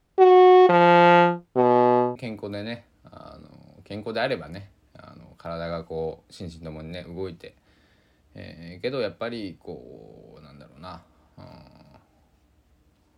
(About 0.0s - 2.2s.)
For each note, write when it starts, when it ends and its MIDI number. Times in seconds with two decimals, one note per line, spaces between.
0.19 0.67 66
0.69 1.33 53
1.57 2.12 47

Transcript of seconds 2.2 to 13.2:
健康でね。あの健康であればね。あの体がこう心身ともにね動いて、えー、けどやっぱりこうなんだろうな、うん、